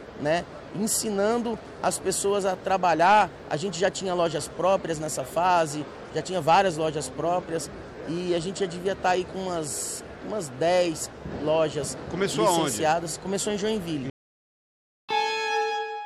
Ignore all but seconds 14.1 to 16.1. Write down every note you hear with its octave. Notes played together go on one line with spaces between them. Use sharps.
A4 G#5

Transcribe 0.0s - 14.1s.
né? Ensinando as pessoas a trabalhar. A gente já tinha lojas próprias nessa fase, já tinha várias lojas próprias e a gente já devia estar aí com umas umas 10 lojas Começou licenciadas. Começou em Joinville.